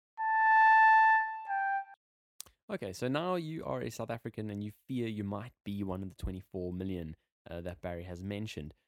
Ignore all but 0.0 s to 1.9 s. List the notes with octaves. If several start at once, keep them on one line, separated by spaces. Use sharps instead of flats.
A5
G5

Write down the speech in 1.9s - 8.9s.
Okay, so now you are a South African and you fear you might be one of the 24 million uh, that Barry has mentioned.